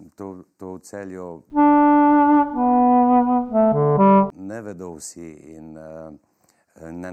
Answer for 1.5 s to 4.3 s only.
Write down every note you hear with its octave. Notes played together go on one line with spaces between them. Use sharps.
D4
B3
A3
D3
G3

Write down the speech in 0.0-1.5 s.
to, to v celju